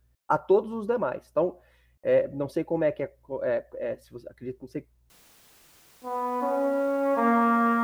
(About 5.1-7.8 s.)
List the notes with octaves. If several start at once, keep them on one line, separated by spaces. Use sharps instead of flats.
B3
C#4
A#3